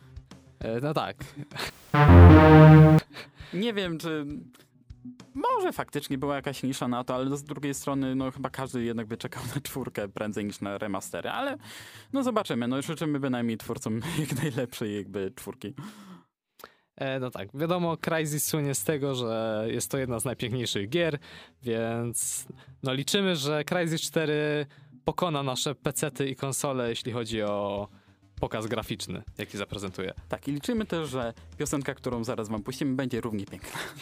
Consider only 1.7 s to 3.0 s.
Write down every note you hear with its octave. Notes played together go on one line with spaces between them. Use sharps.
D3
F2
D#3